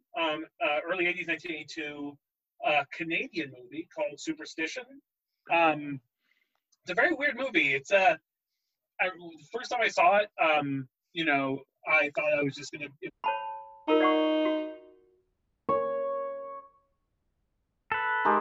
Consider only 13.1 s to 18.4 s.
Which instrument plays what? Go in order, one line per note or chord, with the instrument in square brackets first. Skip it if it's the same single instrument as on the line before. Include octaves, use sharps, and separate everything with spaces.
[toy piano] C#5 A5 B5
[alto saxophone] D#4 [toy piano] F4 A#4 A#5
[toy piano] D5 F#5 C#6
F#4
[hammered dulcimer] C#5
[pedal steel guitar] A4 B4
[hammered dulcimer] D#3 G#3 G4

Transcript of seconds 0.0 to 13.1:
Um, uh, early '80s, 1982, uh, Canadian movie called Superstition. Um, it's a very weird movie. It's a uh, I, first time I saw it, um, you know, I thought I was just gonna it